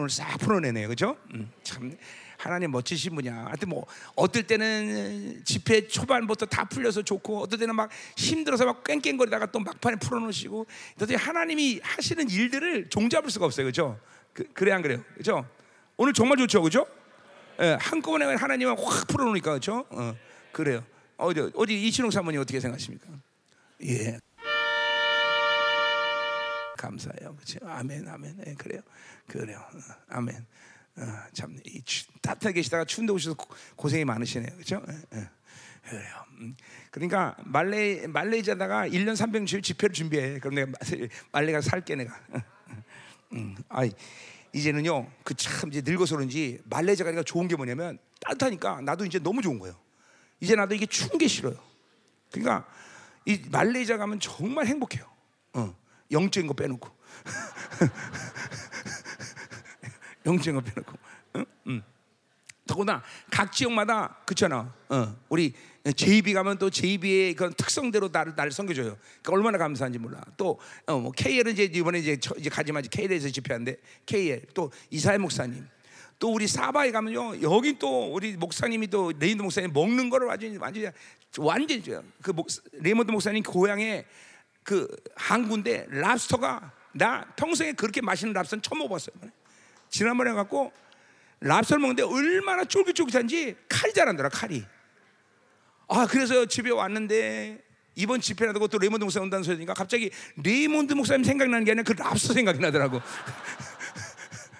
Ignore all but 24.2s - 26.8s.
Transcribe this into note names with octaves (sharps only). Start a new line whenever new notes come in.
A#4 D5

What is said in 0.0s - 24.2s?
오늘 싹 풀어내네요, 그렇죠? 음, 참 하나님 멋지신 분이야. 하여튼 뭐 어떨 때는 집회 초반부터 다 풀려서 좋고 어떨 때는 막 힘들어서 막 깽깽거리다가 또 막판에 풀어놓으시고 도대체 하나님이 하시는 일들을 종잡을 수가 없어요, 그렇죠? 그, 그래 안 그래요, 그렇죠? 오늘 정말 좋죠, 그렇죠? 예, 한꺼번에 하나님을 확 풀어놓으니까 그렇죠? 어, 그래요. 어디 어디 이신홍 사모님 어떻게 생각하십니까? 예,